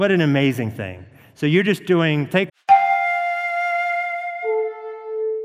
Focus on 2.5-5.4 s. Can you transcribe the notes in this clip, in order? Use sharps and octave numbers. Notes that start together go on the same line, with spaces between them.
F5 G5
A4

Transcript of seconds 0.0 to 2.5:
What an amazing thing. So you're just doing, take